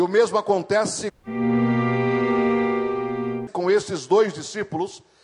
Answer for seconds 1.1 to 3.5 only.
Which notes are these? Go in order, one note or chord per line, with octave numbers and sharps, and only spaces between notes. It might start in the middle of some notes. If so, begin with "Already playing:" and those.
B2 A#3 G4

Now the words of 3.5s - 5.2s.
com esses dois discípulos